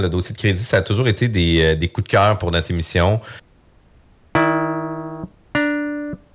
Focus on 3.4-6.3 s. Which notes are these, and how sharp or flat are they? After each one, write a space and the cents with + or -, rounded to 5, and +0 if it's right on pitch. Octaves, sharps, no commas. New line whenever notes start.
D#3 +20 E4 -5 D5 +20
D4 +0 A#5 +10